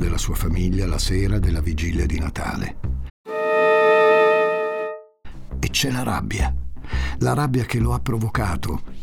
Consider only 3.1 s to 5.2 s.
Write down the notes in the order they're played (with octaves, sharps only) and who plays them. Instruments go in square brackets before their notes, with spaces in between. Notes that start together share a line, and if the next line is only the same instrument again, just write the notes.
[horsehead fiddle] A4 D#5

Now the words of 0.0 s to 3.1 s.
della sua famiglia la sera della vigilia di Natale.